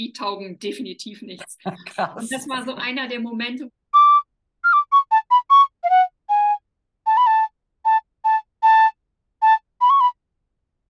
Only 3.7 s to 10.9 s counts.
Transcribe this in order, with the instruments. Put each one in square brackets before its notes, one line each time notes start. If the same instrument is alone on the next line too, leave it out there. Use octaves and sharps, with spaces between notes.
[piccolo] D6
F6
D6
C#6
A5
B5
C#6
F5
F#5
G#5
A5
B5
A5
A5
A5
A5
A5
B5
C#6
B5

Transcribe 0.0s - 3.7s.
die taugen definitiv nichts. Krass. Und das war so einer der Momente,